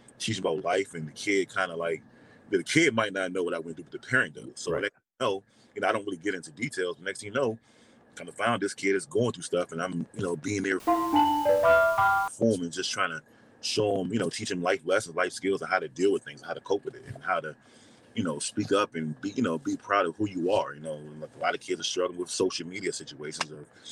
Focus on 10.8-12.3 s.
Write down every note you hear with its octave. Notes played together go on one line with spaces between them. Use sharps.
E4 F5 C6
D4 G#5 A5 F#7
B4 D5
E5 B5 D6 F6
G5 B5 D6 F6